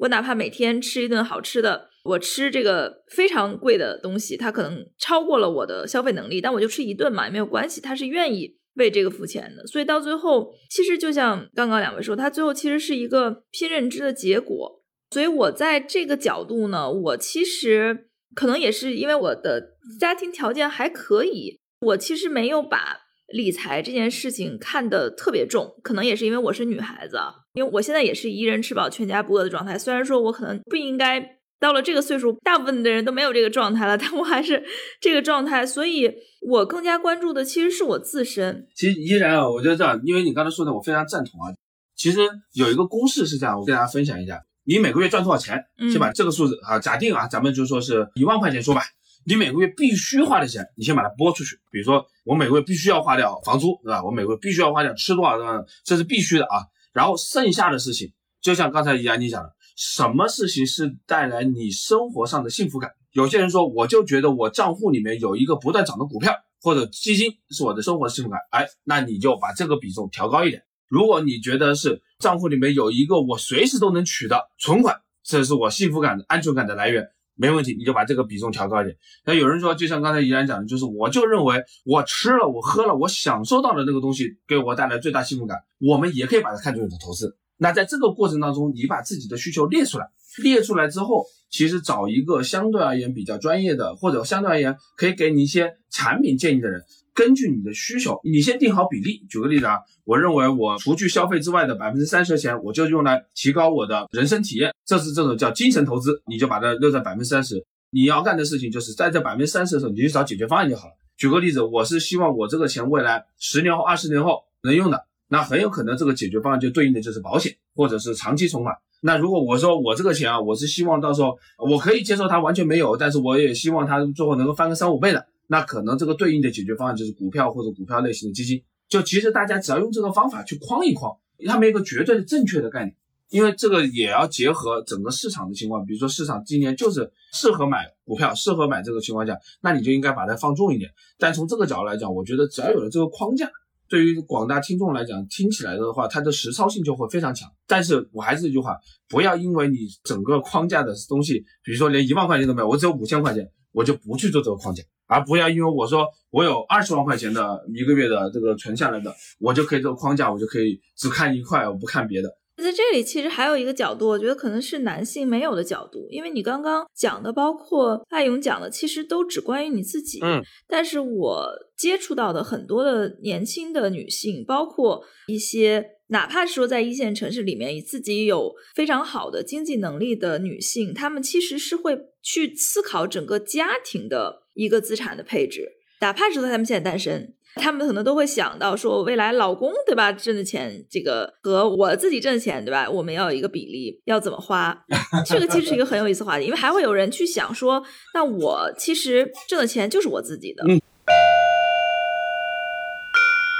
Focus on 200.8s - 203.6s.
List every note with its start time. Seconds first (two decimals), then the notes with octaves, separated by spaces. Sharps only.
201.08 D#5 F5 F#6 D7 F7
203.14 F6 F#6 D7